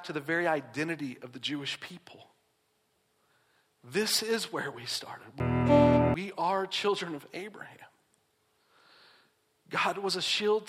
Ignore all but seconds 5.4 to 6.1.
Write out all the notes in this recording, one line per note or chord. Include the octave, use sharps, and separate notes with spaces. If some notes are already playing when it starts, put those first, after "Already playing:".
Already playing: E2 B2
D4